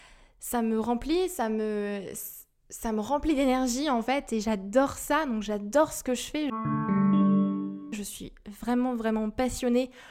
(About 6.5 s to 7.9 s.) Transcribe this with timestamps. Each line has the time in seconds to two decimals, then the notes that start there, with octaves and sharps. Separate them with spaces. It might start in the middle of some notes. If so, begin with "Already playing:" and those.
Already playing: A3
6.65 D3
6.89 G3
7.13 D4